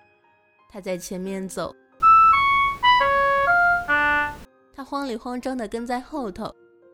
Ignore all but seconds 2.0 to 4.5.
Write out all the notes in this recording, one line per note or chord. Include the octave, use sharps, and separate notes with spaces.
E6
C#6
B5
C#5
F5
D4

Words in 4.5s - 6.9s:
他慌里慌张地跟在后头。